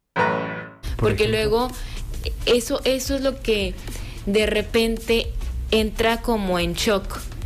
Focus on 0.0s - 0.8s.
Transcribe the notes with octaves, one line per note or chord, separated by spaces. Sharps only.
A1 F#2 A2 B4 A#5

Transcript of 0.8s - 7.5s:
Porque luego eso, eso es lo que de repente entra como en shock